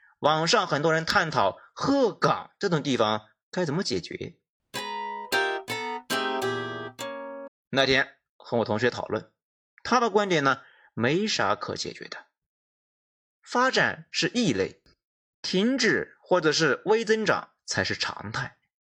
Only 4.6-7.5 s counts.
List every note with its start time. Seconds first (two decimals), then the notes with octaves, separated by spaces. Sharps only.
4.74 G#3 B4 G#5 A#5
5.32 F4 G4 A#4 D#5 E5 G5
5.68 B3 A4 A#5
6.10 A3 C4 D#4 G4 G#4 E5
6.42 E2 A#2 G4 G#4 E5
6.99 A#3 C#4